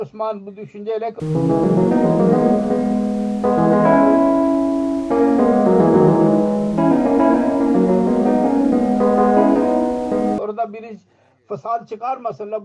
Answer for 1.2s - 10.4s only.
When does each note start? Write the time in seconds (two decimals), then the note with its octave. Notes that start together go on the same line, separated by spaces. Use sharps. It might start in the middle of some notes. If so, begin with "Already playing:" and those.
1.22 D#3
1.35 C#3 E3
1.49 E3 G#3
1.63 F#3 A#3
1.77 F#3 A#3
1.91 B3 D#4
2.04 E3 G#3
2.19 F#3 A#3
2.32 G#3 B3
2.70 G#3 B3
3.44 G#3 B3
3.58 E3 G#3
3.71 G#3 B3
3.85 C#4 E4
5.10 A#3 C#4
5.39 G#3 B3
5.66 F#3 A#3
5.80 E3 G#3
5.94 D#3 F#3
6.07 E3 G#3
6.78 C#4 E4
6.91 B3 D#4
7.05 A#3 C#4
7.20 C#4 E4
7.33 B3 D#4
7.47 A#3 C#4
7.60 A#3 C#4
7.75 F#3 A#3
7.88 F#3 A#3
8.07 G#3 B3
8.25 B3 D#4
8.44 A#3 C#4
8.72 G#3 B3
9.00 G#3 B3
9.18 G#3 B3
9.37 C#4 E4
9.55 B3 D#4
10.12 G#3 B3